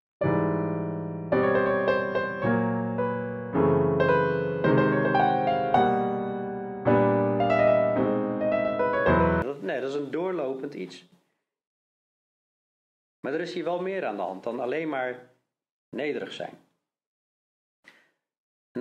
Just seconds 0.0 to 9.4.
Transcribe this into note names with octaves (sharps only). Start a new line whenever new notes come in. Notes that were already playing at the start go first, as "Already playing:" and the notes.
G#2 E3 G3 D5
B2 G3 C4 D5
C#5
C5
C#5
C5
C5
A#2 F#3 A#3 C#5
B4
F#2 C#3 E3 A3 C4
C5
B4
C3 D#3 G#3 C5
C5
C#5
C5
G5
F#5
F5
B2 G3 A#3 F#5
A#2 G3 B3 D4
F5
E5
D#5
E5
B2 G#3 C4 D#4
D#5
E5
E5
B4
C#5
E2 B2 F#3 B3 E4 C5
B4